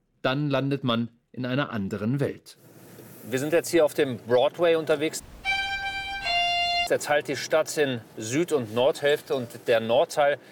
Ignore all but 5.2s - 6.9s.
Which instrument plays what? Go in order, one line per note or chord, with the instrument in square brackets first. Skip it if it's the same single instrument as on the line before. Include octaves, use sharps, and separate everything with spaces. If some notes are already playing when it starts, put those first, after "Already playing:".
[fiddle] G5
G5
F5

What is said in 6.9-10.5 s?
Der teilt die Stadt in Süd- und Nordhälfte. Und der Nordteil